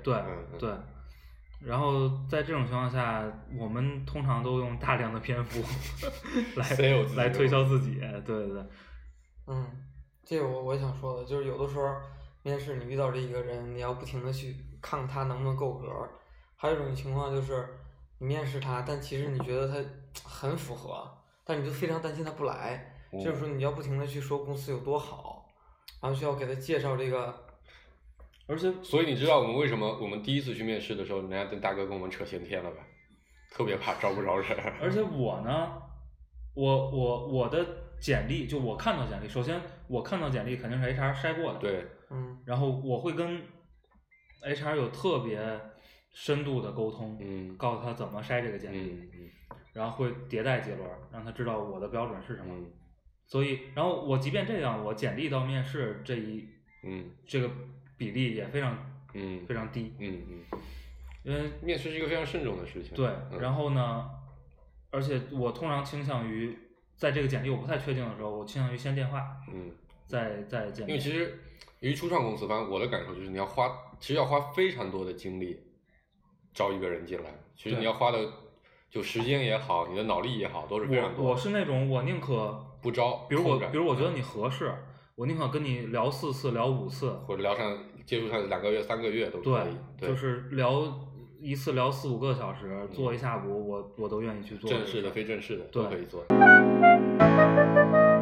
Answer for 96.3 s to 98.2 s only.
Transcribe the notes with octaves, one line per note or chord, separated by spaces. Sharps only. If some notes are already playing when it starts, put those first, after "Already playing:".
Already playing: B2 G#3 C4 D#4
G5
F#5
F5
A2 E3 A3 C#4 E5
D#5
D5
D5
D#5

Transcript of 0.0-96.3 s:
对对。然后在这种情况下，我们通常都用大量的篇幅来来推销自己，对对对，嗯，这个我我想说的，就是有的时候面试你遇到这一个人，你要不停的去看看他能不能够格儿。还有一种情况就是你面试他，但其实你觉得他很符合，但你就非常担心他不来。嗯这个时候你要不停的去说公司有多好，然后需要给他介绍这个。而且所以你知道我们为什么我们第一次去面试的时候，人家跟大哥跟我们扯闲天了吧？特别怕招不着人。而且我呢，我我我的 简历就我看到简历，首先我看到简历肯定是 HR 筛过的，，对，嗯。然后我会跟 HR 有特别 深度的沟通，嗯告诉他怎么筛这个简历，嗯。嗯。然后会迭代几轮，让他知道我的标准是什么。嗯。所以，然后我即便这样，我简历到面试这一嗯这个比例也非常嗯。非常低，嗯。嗯，因为面试是一个非常慎重的事情。对，嗯。然后呢，而且我通常倾向于在这个简历我不太确定的时候，我倾向于先电话，嗯，再再见面。因为其实由于初创公司，反正我的感受就是你要花，其实要花非常多的精力招一个人进来，其实你要花的就时间也好，你的脑力也好，都是非常多。我我是那种我宁可不招，比如我比如我觉得你合适，我宁可跟你聊四次聊五次，或者聊上接触上两个月、三个月都可以。对，就是聊一次聊四五个小时，做一下午，我我都愿意去做正式的、非正式的都可以做。